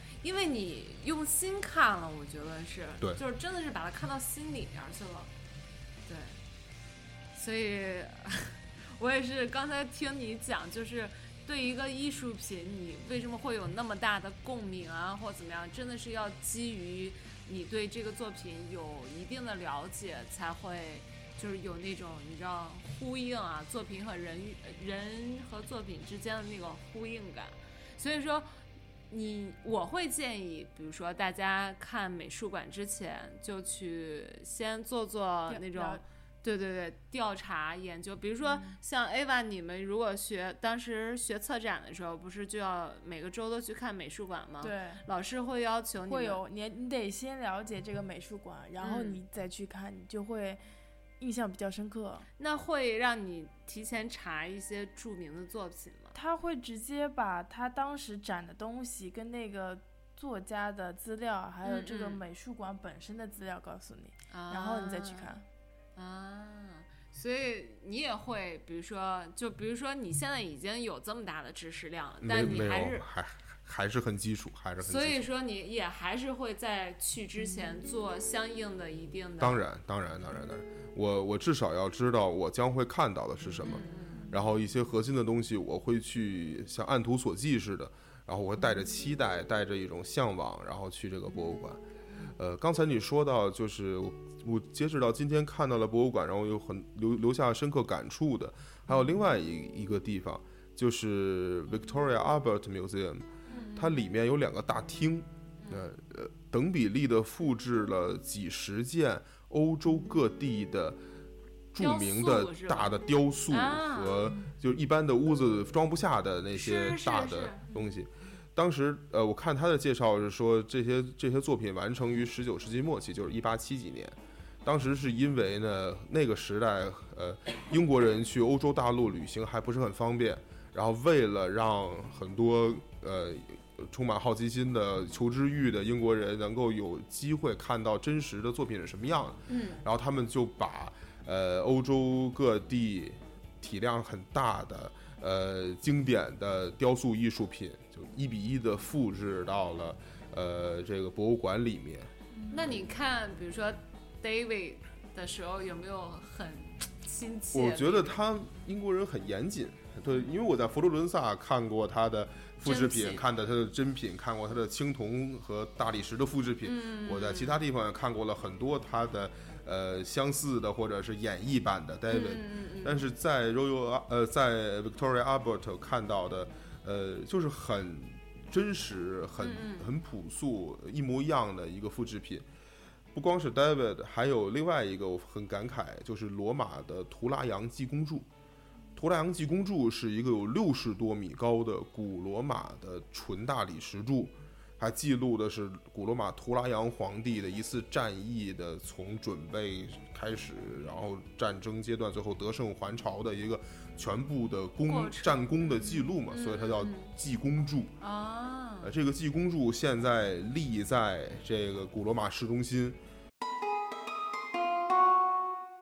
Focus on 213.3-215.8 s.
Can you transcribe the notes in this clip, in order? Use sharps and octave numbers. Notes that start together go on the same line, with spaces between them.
B5
G#4
E5
D#6
C6
F4
F#4